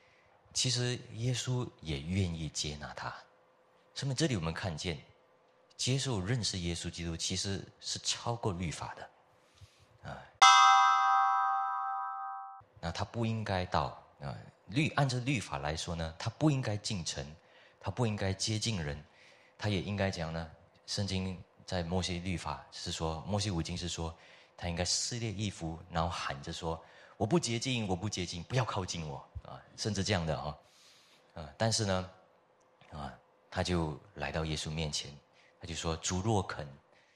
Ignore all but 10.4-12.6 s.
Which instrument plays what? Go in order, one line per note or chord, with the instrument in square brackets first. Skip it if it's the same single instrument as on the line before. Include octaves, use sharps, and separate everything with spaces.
[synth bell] G5 B5 C#6 D#6 E6 G6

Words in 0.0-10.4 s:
其实耶稣也愿意接纳他。那么这里我们看见，接受认识耶稣基督其实是超过律法的，啊，